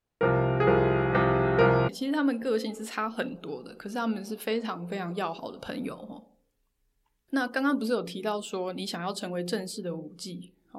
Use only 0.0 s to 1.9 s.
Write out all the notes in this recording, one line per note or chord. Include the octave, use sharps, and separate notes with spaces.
C2 C3 F3 A#4
G#4
C2 C3 F3 A#4
C2 C3 F3
C2 C3 F3 A#4